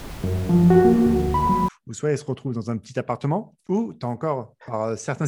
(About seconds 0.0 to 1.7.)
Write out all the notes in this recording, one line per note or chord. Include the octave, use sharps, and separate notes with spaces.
F#2
F3
F#4
A#3
D2
B5
F#3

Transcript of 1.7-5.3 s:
ou soit ils se retrouvent dans un petit appartement, ou tu as encore euh, certains